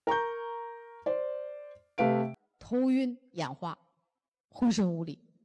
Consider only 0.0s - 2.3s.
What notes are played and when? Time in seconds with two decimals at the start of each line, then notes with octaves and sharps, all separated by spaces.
0.07 A#4 A#5 C#6 G6
1.06 C5 D5
1.98 C3 A3 B4 F5 D7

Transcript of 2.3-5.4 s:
头晕眼花，浑身无力，